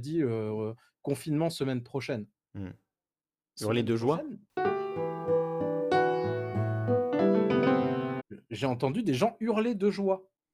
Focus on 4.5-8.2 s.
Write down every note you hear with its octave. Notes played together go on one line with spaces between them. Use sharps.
F#4
A3 G4
E3
E3
D4
E3 F#4
A2
A2
B3
D4
G3 E4
A3
C3 B3
B3
C4
C3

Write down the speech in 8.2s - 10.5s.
J'ai entendu des gens hurler de joie